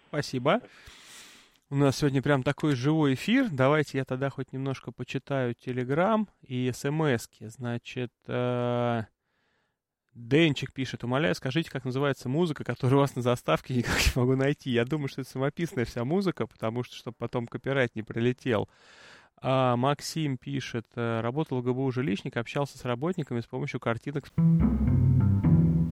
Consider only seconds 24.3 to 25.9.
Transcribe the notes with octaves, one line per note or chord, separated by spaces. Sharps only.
E3
C2 G#3 A3 B3
F#1 C3
G2
D2 D3 E3 B3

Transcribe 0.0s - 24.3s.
Спасибо. У нас сегодня прям такой живой эфир. Давайте я тогда хоть немножко почитаю Телеграм и СМСки. Значит, э, Денчик пишет, умоляю, скажите, как называется музыка, которая у вас на заставке никак не могу найти. Я думаю, что это самописная вся музыка, потому что, чтобы потом копирайт не прилетел. А Максим пишет, э, работал в ГБУ жилищник, общался с работниками с помощью картинок в